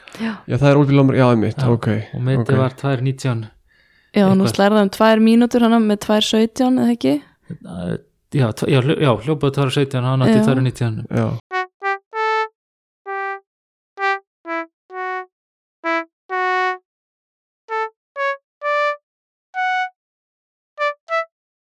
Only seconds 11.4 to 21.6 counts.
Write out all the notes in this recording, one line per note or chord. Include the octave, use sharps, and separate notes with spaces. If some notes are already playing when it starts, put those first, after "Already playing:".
F#4
G4
A4
G4
G4
E4
F#4
E4
F#4
A4
C#5
D5
F#5
D5
E5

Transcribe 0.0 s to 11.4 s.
já, já það er Lómar, já einmitt, Já, ok og metið ok. var 2.19 já, nú Eitthvað. slærði um tvær mínútur hana með tvær 17 eða ekki já, já, hljó- já hljópaði 2.17 hann átti Já. 2.19 já,